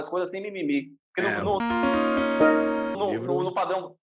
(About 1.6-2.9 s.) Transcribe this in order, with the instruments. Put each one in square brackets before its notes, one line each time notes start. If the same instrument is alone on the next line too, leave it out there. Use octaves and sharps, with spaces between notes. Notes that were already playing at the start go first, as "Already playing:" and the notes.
Already playing: [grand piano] A#3
F4
C#4
D#4
C#4
[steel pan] D#4 A#4 D#5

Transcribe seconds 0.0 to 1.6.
as coisas sem mimimi. Porque É, no,